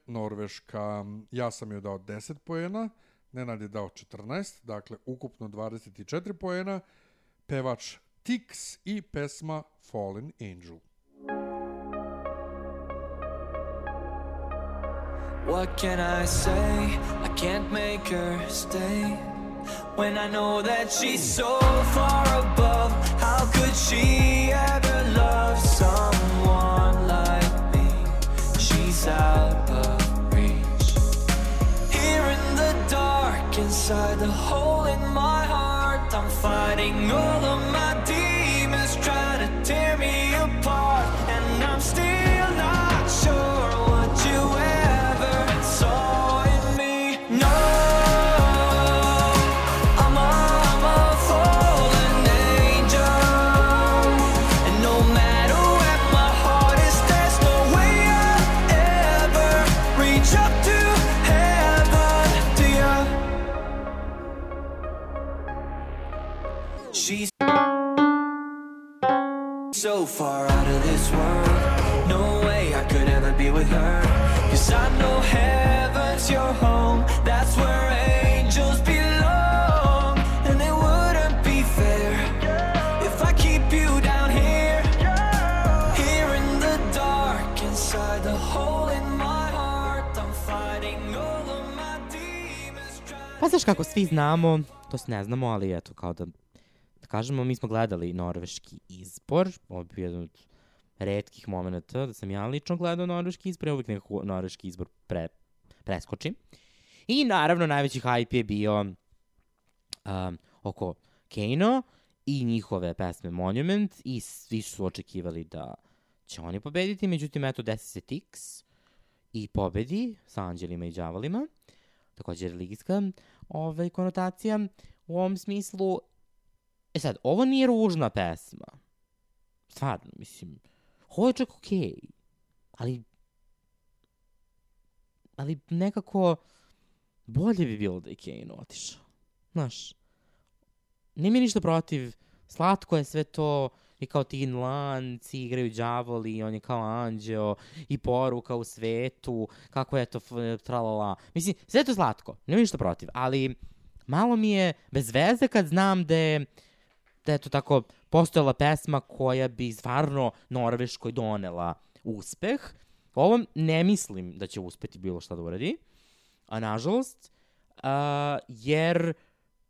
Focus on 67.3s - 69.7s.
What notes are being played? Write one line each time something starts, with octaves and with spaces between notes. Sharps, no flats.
C#4
D4
C#4
D4
C4
C#4